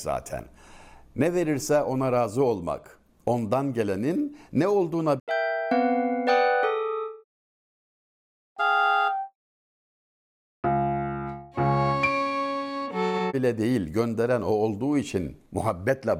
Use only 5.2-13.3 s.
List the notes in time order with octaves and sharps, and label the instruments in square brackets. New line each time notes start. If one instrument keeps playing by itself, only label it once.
[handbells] A#4 E5 G5 G6
B3 C4 B4 F5 F#5
B4 D5 F#5 G5 D#6 F#6
G#4 A4 D6 D#6
[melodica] G#4 F5 [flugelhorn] G5
[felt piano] C#2
[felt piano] C#2 C#3 [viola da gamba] C#4 C#5
[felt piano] D7
[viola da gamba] F#3 A4